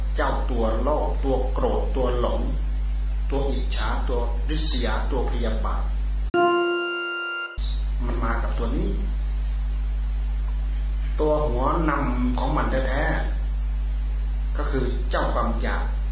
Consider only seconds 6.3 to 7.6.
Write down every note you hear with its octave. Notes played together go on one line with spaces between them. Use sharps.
F4 F6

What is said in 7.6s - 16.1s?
มันมากับตัวนี้ตัวหัวนำของมันแท้ๆก็คือเจ้าความอยาก